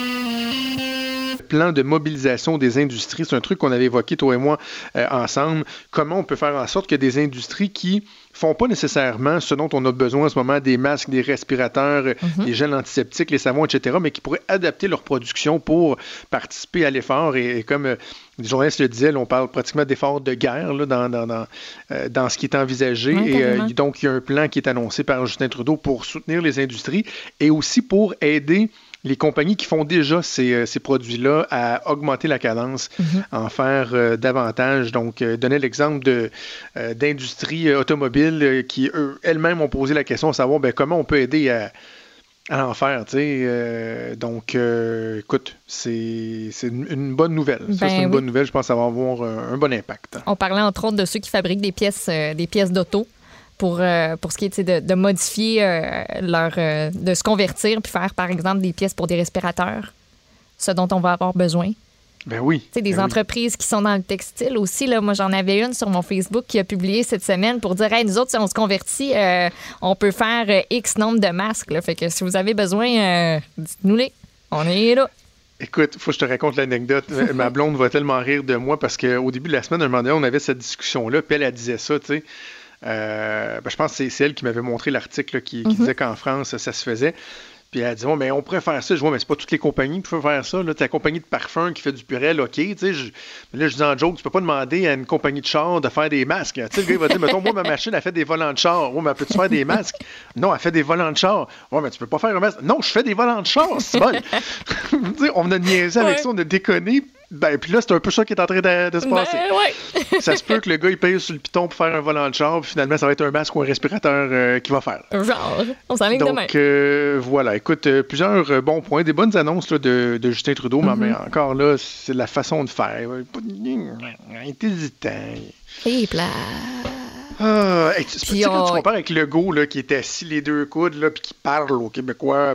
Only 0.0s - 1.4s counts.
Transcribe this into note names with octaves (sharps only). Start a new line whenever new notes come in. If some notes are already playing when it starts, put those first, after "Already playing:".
Already playing: B3
A#3
C4
C4